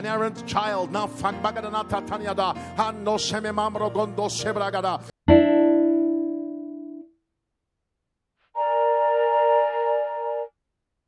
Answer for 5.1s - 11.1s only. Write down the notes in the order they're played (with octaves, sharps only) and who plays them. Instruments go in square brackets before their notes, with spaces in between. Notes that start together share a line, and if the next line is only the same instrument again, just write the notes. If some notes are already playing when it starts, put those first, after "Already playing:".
[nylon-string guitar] D4 E4
[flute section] A#4 D5 G#5 A#5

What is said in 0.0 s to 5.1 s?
errant child, now Fagbaganata Tanyada, Hando Sheme Mamro Gondo Shebragada,